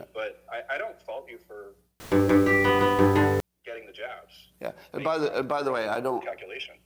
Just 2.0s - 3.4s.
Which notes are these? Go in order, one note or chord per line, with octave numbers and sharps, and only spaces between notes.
G2
G2
G4
B3
B3
G2
D3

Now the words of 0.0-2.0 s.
Right. But I, I don't fault you for